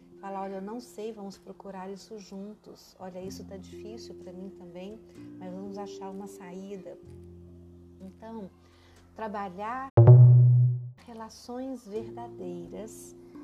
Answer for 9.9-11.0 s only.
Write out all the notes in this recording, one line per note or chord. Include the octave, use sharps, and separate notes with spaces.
A#2
B2